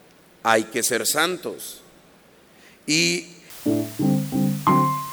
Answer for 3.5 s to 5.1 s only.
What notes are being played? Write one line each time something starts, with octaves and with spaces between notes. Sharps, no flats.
A2 A3 D4
D3 G3 C4
D3 G3 C4
D3 F#3 C4 C6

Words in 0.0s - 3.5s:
hay que ser santos. Y